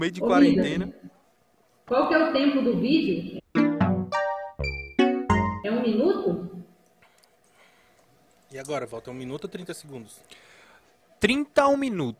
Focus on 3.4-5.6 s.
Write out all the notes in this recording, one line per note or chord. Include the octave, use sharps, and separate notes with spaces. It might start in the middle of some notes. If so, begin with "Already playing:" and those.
E3 A#3 D4
E2 G2 B2 F#3
D5 G5 A#5
C#2 D7
B3 C#4 F#4
G#1 F#2 G#3 A#5 C6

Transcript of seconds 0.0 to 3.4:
meio de Ô, quarentena. Vida, Qual que é o tempo do vídeo?